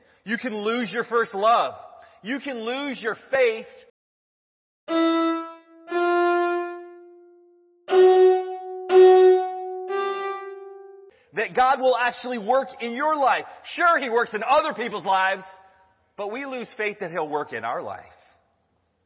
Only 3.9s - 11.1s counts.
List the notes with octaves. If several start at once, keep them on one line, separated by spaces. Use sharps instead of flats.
E4
F4
F#4
F#4
G4